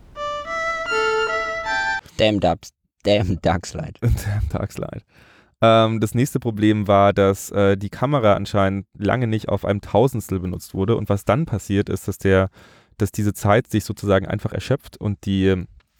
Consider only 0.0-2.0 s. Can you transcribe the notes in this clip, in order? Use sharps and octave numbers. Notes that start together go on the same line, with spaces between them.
D5
E5
A4 F6
E5
G5 A5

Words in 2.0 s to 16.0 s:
Damn, Dubs, damn Darkslide. Tagslight. Ähm, das nächste Problem war, dass äh, die Kamera anscheinend lange nicht auf einem Tausendstel benutzt wurde. Und was dann passiert ist, dass der, dass diese Zeit sich sozusagen einfach erschöpft und die ähm,